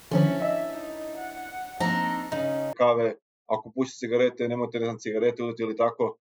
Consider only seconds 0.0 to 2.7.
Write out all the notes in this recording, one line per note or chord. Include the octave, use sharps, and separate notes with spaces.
D3 D#3 F3 C#4 D4 E4 B4
D#5 E5
D#4
F#5
F3 A#3 C4 D4 D#4 A4 A#5
C#3 C#4 D#4